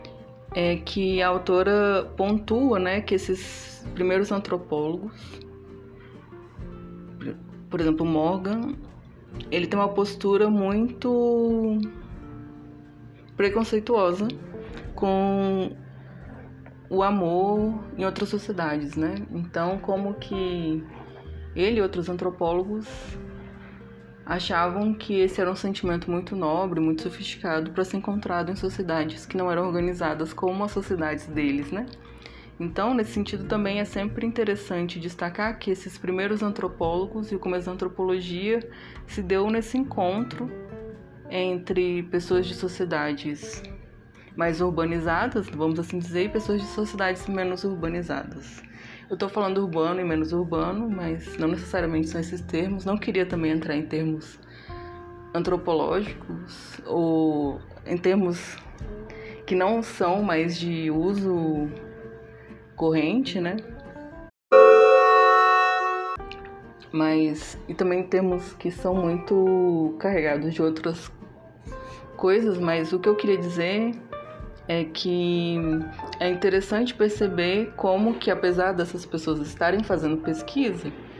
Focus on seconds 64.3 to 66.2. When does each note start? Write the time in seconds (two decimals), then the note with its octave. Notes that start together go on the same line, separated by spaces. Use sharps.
64.52 F#4 A4 B4 C5 E6